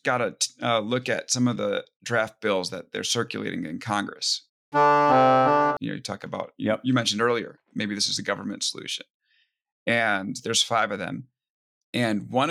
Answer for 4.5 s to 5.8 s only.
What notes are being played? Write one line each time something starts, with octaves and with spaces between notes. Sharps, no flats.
D3 D4
C3 C4
D3 D4